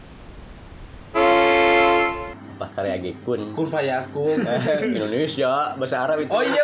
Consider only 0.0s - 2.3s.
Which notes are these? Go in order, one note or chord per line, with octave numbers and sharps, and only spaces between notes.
C#4 F4 A4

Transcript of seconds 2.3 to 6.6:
Apa karya Gekun? kun fayakun Indonesia bahasa Arab itu. oh iya